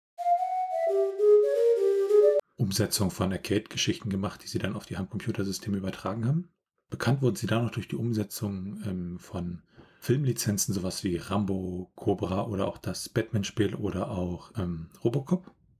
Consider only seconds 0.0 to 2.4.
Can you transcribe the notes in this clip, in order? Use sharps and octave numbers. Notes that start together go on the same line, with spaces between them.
F5
F#5
E5
G4
G#4
C#5
A#4
G4
G#4
D5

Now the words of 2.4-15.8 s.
Umsetzung von Arcade-Geschichten gemacht, die sie dann auf die Heimcomputersysteme übertragen haben. Bekannt wurden sie dann noch durch die Umsetzung ähm, von Filmlizenzen, sowas wie Rambo, Cobra oder auch das Batman-Spiel oder auch ähm, Robocop.